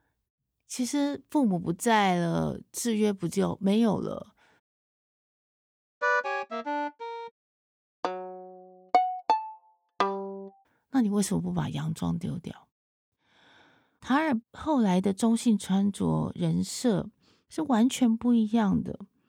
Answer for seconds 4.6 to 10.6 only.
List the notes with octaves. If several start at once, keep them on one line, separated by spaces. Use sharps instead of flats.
B4 D5
G4 C#5 G#5
A#3 E5
D4
A#4
F#3
F#5
A5
G3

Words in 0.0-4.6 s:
其实父母不在了，制约不就没有了？